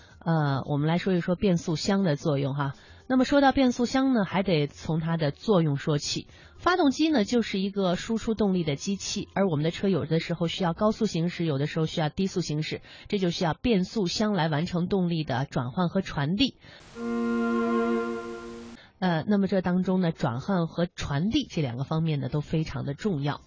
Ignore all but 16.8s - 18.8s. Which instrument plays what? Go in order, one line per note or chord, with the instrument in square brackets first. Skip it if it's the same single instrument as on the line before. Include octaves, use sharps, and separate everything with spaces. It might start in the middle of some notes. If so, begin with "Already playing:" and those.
[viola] A#3 F4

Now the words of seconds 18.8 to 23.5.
呃，那么这当中呢，转换和传递这两个方面呢，都非常的重要。